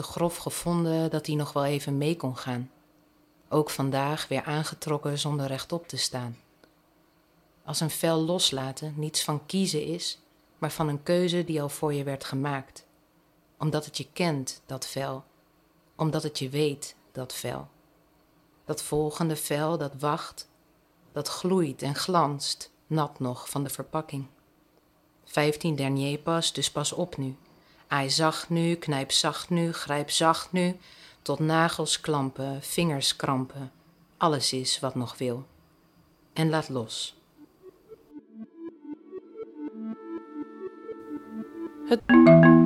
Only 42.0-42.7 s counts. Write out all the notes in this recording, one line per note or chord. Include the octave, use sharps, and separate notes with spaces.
B3 E4
E3 E5
B3 E4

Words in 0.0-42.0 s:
grof gevonden dat hij nog wel even mee kon gaan. Ook vandaag weer aangetrokken zonder rechtop te staan. Als een vel loslaten niets van kiezen is, maar van een keuze die al voor je werd gemaakt. Omdat het je kent, dat vel. Omdat het je weet, dat vel. Dat volgende vel dat wacht, dat gloeit en glanst, nat nog van de verpakking. Vijftien dernier pas, dus pas op nu. Ai zacht nu, knijp zacht nu, grijp zacht nu, tot nagels klampen, vingers krampen. Alles is wat nog wil. En laat los. Het